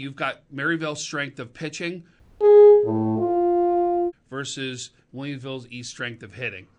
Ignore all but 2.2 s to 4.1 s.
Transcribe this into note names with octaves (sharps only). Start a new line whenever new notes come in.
G#4
A2
F4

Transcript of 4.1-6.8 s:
versus Williamsville's East strength of hitting.